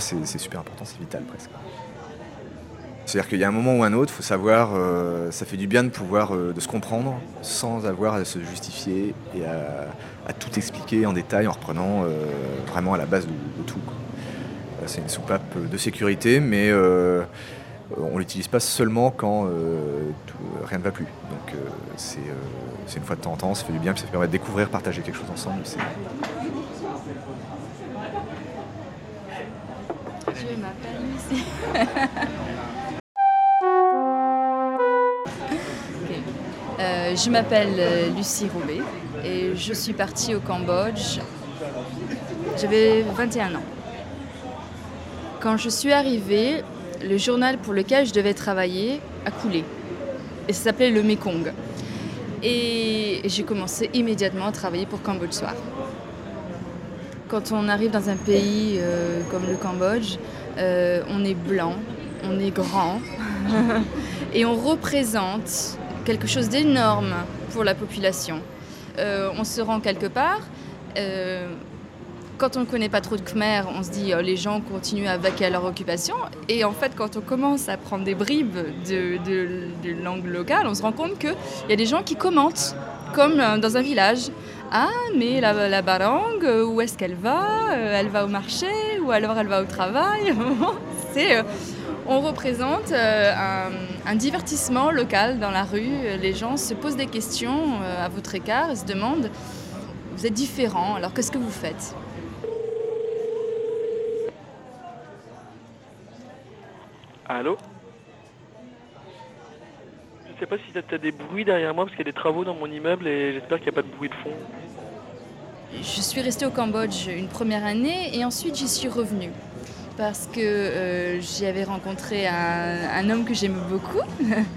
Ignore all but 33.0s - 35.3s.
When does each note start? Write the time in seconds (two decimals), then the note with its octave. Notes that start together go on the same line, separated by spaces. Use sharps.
33.17 G5
33.61 F#4
33.94 C4
34.78 B4